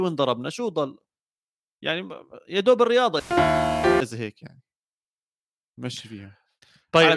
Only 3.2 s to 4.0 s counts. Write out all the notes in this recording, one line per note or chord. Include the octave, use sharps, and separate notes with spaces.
F4
D#2 E4
F3 G4